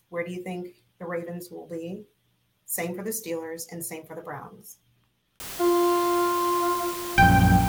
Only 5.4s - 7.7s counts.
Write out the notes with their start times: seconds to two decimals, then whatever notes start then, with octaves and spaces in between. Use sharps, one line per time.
5.60 F4
7.18 A#1 F#2 G5